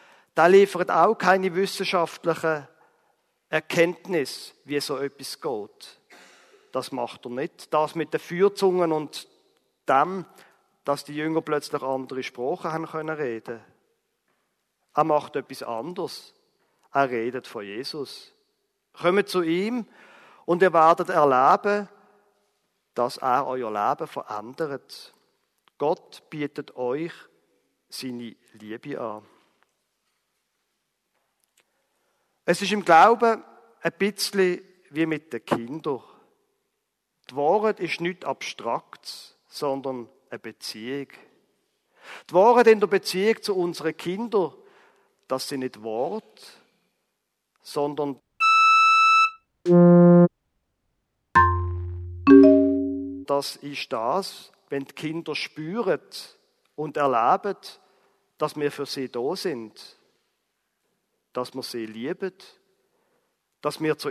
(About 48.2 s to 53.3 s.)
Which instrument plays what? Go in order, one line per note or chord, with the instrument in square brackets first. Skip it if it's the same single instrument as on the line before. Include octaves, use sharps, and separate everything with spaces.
[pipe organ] E6
F3
[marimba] F2 A#5 C6 G6 A6
C#4 G4
D#5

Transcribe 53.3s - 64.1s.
das ist das, wenn die Kinder spüren und erleben, dass wir für sie da sind, dass wir sie lieben, dass wir zu